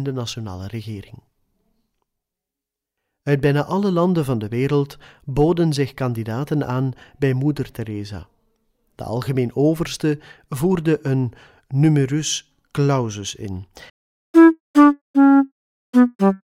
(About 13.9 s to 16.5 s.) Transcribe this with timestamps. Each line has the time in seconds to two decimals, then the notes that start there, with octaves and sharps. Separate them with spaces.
14.35 E4
14.76 D4
15.15 C#4
15.94 B3
16.20 G3